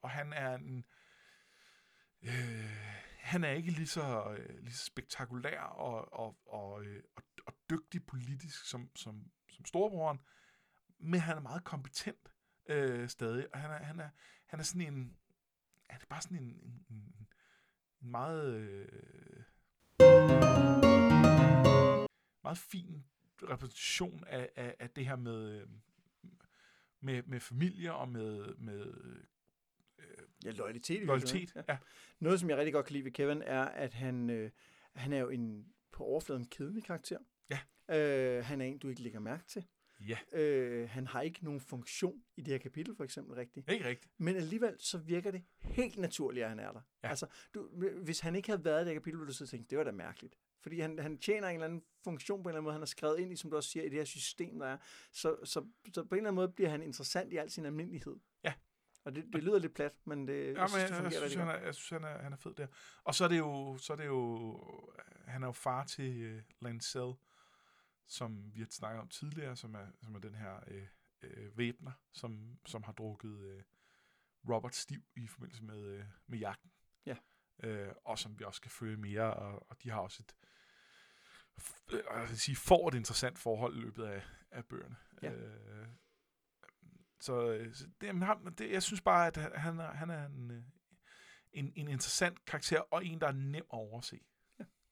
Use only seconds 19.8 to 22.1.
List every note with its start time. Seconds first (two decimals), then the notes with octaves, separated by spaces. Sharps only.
20.00 D#3 C5
20.28 C3
20.42 D#5
20.55 C#4
20.83 A#3 C#5
21.10 D#3
21.24 D#5
21.37 C3
21.64 G#3 C#5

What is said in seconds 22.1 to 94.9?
meget fin repræsentation af, af, af det her med, øh, med, med familie og med, med øh, Ja, loyalitet. loyalitet. virkeligheden, Ja. Noget, som jeg rigtig godt kan lide ved Kevin, er, at han, øh, han er jo en på overfladen kedelig karakter. Ja. Øh, han er en, du ikke lægger mærke til. ja, Øh, han har ikke nogen funktion i det her kapitel, for eksempel, rigtigt. ikke rigtigt. Men alligevel, så virker det helt naturligt, at han er der. Ja. Altså, du, hvis han ikke havde været i det her kapitel, ville du så tænke, det var da mærkeligt. Fordi han, han tjener en eller anden funktion på en eller anden måde, han har skrevet ind i, som du også siger, i det her system, der er. Så, så, så på en eller anden måde bliver han interessant i al sin almindelighed. Ja. Og det, det lyder lidt plat, men det, Ja, jeg men synes, jeg, det jeg, fungerer synes, han er, jeg synes, han er, han er fed der. Og så er det jo, så er det jo han er jo far til uh, Lancel, som vi har snakket om tidligere, som er, som er den her øh, øh, væbner, som, som har drukket øh, Robert Stiv i forbindelse med, øh, med jagten. Ja. Øh, og som vi også skal følge mere, og, og de har også et øh, jeg vil sige, får et interessant forhold i løbet af, af bøgerne. Ja. Øh, så, øh, så det, ham- det, jeg synes bare, at han er, han er en, øh, en, en interessant karakter, og en, der er nem at overse.